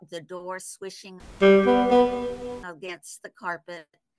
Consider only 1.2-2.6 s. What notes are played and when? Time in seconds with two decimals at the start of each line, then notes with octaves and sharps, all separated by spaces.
1.41 G3
1.66 B3
1.90 B3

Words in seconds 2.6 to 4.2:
against the carpet.